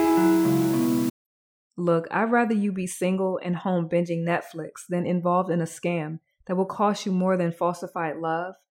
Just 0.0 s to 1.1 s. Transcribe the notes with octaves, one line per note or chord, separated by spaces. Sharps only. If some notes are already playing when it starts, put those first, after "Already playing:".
Already playing: E4 G#4
F#3
C#2
B2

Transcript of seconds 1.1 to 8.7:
Look, I'd rather you be single and home binging Netflix than involved in a scam that will cost you more than falsified love,